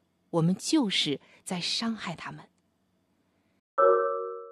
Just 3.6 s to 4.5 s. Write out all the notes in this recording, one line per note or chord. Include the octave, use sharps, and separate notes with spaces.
F#4 A#4 C#5 D6 E6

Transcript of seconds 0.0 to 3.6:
我们就是在伤害他们。